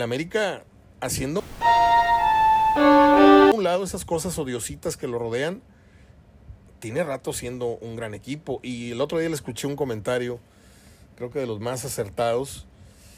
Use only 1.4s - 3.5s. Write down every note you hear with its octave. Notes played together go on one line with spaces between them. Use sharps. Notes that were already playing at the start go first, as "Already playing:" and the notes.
F5 A#5
A5
D4 C#5
D4 G4